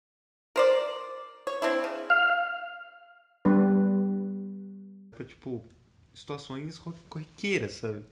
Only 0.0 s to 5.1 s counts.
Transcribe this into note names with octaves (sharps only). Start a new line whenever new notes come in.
A#4 C5 D5
C#5
C4 D4 E4
C#3
F5
G3 B3 D4 B4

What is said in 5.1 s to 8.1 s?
pra, tipo, situações cor- corriqueiras, sabe?